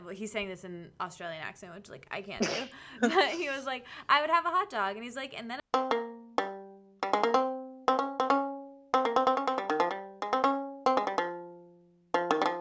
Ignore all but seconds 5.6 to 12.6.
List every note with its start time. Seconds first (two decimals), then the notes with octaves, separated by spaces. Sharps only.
5.74 C4
5.91 A#3
6.38 G3
7.03 G3
7.13 G#3
7.23 A#3
7.34 C4
7.88 C4
7.99 C#4
8.20 C4
8.30 C#4
8.94 C4
9.05 A#3
9.16 C4
9.27 C4
9.37 C#4
9.47 C4
9.58 G3
9.70 D#3
9.80 F3
9.91 G3
10.22 G#3
10.33 C4
10.44 C#4
10.86 C4
10.97 G#3
11.07 G3
11.18 F3
12.14 F3
12.31 D#3
12.42 G3
12.46 F3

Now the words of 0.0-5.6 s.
he's saying this in Australian accent, which like I can't do. but he was like, I would have a hot dog and he's like, and then